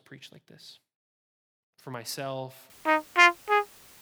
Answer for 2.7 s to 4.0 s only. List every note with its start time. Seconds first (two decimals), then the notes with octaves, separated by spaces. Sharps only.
2.86 D#4
3.17 F4
3.49 G#4